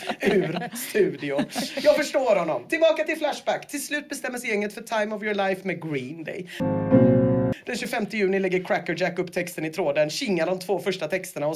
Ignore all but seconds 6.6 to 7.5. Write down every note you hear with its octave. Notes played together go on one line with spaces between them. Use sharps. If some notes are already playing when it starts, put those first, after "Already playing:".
Already playing: G#1 G#2 F3 C4 C5
C2 A#2 F#3 C4 C5